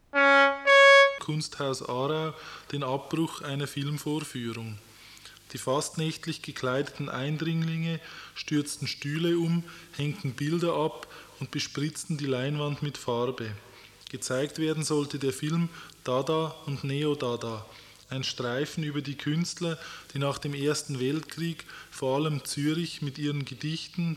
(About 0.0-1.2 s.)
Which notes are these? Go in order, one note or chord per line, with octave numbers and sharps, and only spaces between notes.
C#4
C#5